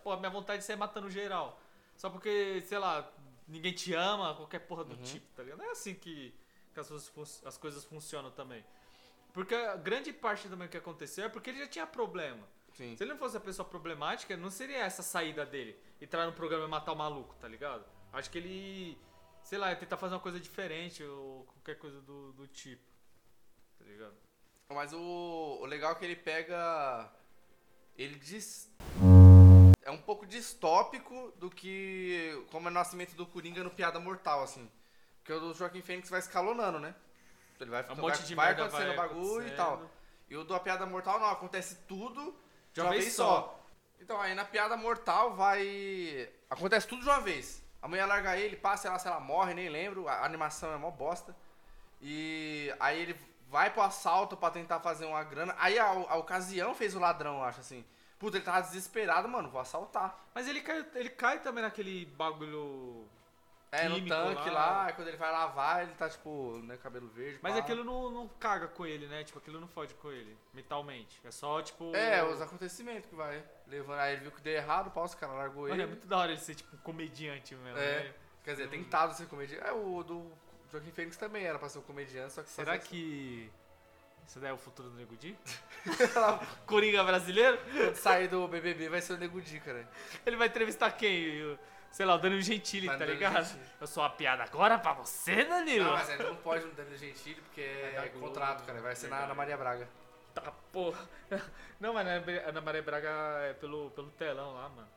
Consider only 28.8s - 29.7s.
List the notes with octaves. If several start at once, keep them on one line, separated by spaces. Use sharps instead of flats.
F#2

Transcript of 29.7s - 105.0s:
É um pouco distópico do que. Como é o nascimento do Coringa no Piada Mortal, assim. Porque o Joaquim Fênix vai escalonando, né? Ele vai, Um monte de vai acontecendo vai bagulho e acontecendo. tal. E o da Piada Mortal não, acontece tudo De uma vez só. Então aí na Piada Mortal vai. Acontece tudo de uma vez. A mulher larga ele, passa, sei lá, se ela morre, nem lembro. A animação é mó bosta. E aí ele vai pro assalto pra tentar fazer uma grana. Aí a, a ocasião fez o ladrão, eu acho assim. Puta, ele tava desesperado, mano, vou assaltar. Mas ele cai, ele cai também naquele bagulho. É, no tanque lá. lá, quando ele vai lavar, ele tá tipo, né, cabelo verde. Mas pá. aquilo não, não caga com ele, né? Tipo, aquilo não fode com ele, mentalmente. É só, tipo. É, os acontecimentos que vai levando. Aí ele viu que deu errado, o pau, os caras largou Mano, ele. é muito da hora ele ser, tipo, um comediante mesmo, É. né? Quer dizer, tentado ser comediante. É, o do Joaquim Fênix também era pra ser um comediante, só que Será fazia- que. Isso daí é o futuro do Nego Di? Coringa brasileiro? Quando sair do BBB vai ser o Nego Di, cara. Ele vai entrevistar quem? Sei lá, o Danilo Gentili, tá ligado? Gentili. Eu sou uma piada agora pra você, Danilo? Não, mas ele não pode no Danilo Gentili porque é, Globo, contrato, cara. Vai ser na verdade. Ana Maria Braga. Tá, porra. Não, mas a Ana Maria Braga é pelo, pelo telão lá, mano.